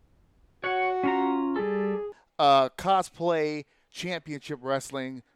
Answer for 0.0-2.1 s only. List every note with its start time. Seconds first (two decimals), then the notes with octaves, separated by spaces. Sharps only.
0.64 F#4 C#5 F#5
1.04 C#4 F4 A#5
1.56 G3 G#4 A4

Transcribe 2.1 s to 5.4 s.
uh, cosplay championship wrestling.